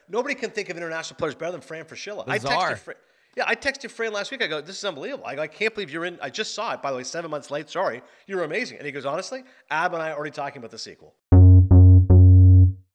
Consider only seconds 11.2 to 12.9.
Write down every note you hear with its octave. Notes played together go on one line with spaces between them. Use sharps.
F#2
F#2
F#2